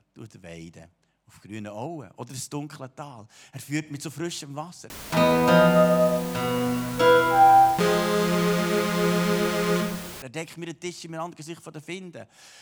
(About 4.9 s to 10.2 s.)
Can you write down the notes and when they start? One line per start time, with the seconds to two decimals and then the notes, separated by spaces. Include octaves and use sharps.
5.12 E2 B3 D#5
5.48 F3
6.35 B2 B3
6.99 E4 B4 F5
7.33 G5
7.79 F3 G#3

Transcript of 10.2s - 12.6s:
Er deckt mir den Tisch in mein Angesicht von den Finden.